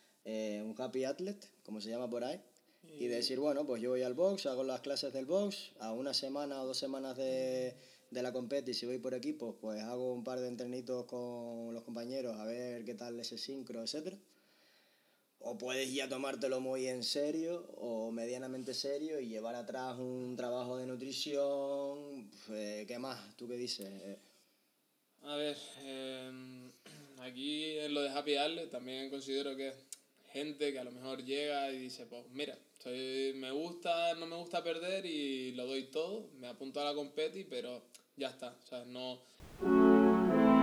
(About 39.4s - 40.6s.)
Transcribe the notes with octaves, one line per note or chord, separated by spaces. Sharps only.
F#3 A3 C#4 F#4
E3 A3 C4 E4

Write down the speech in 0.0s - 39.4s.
eh, un happy athlete, como se llama por ahí, y decir, bueno, pues yo voy al box, hago las clases del box, a una semana o dos semanas de, de la competi, si voy por equipos, pues hago un par de entrenitos con los compañeros a ver qué tal ese sincro, etcétera. O puedes ya tomártelo muy en serio o medianamente serio y llevar atrás un trabajo de nutrición. eh, ¿Qué más? ¿Tú qué dices? A ver, eh, aquí en lo de Happy también considero que gente que a lo mejor llega y dice, pues mira, soy, me gusta, no me gusta perder y lo doy todo, me apunto a la competi, pero ya está, o sea, no,